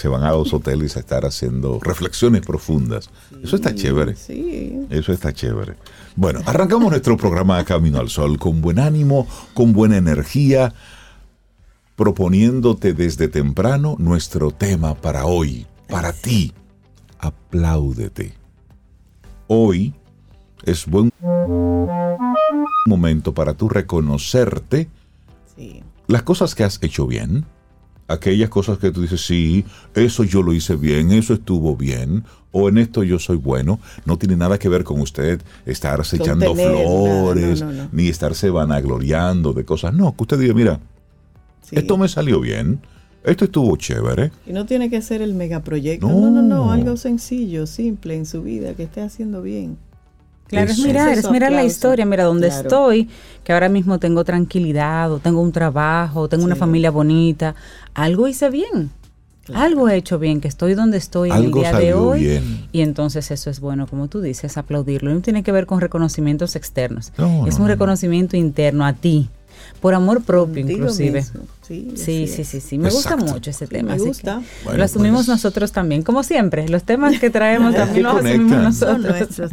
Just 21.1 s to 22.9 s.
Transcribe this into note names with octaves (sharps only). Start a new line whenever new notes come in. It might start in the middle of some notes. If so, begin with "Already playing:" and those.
F3
F2
F3
B3
D#5
D4
D#6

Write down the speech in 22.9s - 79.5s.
momento para tú reconocerte Sí. las cosas que has hecho bien, aquellas cosas que tú dices, sí, eso yo lo hice bien, eso estuvo bien, o en esto yo soy bueno, no tiene nada que ver con usted estarse Con echando tener, flores, no, no, no. ni estarse vanagloriando de cosas. No, que usted diga, mira, sí. esto me salió bien, esto estuvo chévere. Y no tiene que ser el megaproyecto. No. No, no, no. Algo sencillo, simple en su vida que esté haciendo bien. Claro, es mirar, es mirar la historia, mira dónde Claro. estoy, que ahora mismo tengo tranquilidad, o tengo un trabajo, tengo una familia bonita, algo hice bien, algo he hecho bien, que estoy donde estoy en el día de hoy, bien. y entonces eso es bueno, como tú dices, aplaudirlo, no tiene que ver con reconocimientos externos, No, es no, un no, reconocimiento interno a ti, por amor propio Contigo inclusive. mismo. Sí, Sí, sí, sí, sí, me gusta mucho ese Sí, tema. me así gusta. que Bueno, lo asumimos pues. nosotros también, como siempre, los temas que traemos también los asumimos nosotros. nuestros